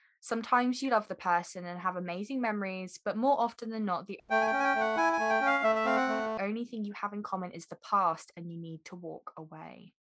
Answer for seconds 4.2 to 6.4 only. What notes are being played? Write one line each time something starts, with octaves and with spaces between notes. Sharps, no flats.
A3 G5
G#5
G5
C#4
G#5
G5
A3
F#5
E4 G#5
G#5
A3
G5
C#4
F5
A3 E5
E5
C4 F5
F#5
A3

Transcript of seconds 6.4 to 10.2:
only thing you have in common is the past and you need to walk away.